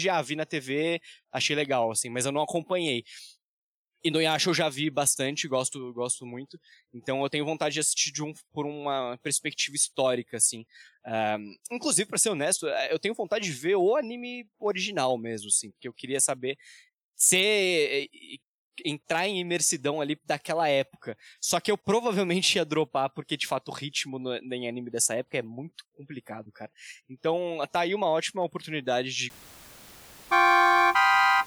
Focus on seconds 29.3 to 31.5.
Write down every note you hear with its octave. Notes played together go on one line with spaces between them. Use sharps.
F4 G5 C#6 D6
G5 B5 C6 D#6 F6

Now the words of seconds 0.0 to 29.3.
de, ah, vi na TV, achei legal, assim, mas eu não acompanhei. Inuyasha eu já vi bastante, gosto, gosto muito. Então eu tenho vontade de assistir de um, por uma perspectiva histórica, assim. Um, inclusive, para ser honesto, é, eu tenho vontade de ver o anime original mesmo, assim. Porque eu queria saber se entrar em imersidão ali daquela época. Só que eu provavelmente ia dropar, porque de fato o ritmo no, em anime dessa época é muito complicado, cara. Então tá aí uma ótima oportunidade de